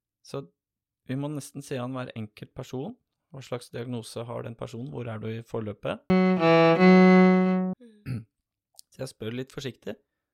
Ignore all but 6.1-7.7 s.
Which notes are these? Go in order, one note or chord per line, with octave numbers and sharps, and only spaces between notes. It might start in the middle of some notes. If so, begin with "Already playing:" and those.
Already playing: F#3
E3
F#3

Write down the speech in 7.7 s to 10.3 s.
Mm. Så jeg spør litt forsiktig.